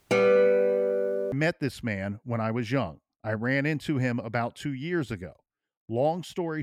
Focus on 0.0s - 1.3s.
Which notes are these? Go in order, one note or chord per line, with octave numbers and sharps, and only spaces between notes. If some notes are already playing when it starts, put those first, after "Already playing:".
G3 B3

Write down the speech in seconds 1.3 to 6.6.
met this man when I was young. I ran into him about two years ago. Long story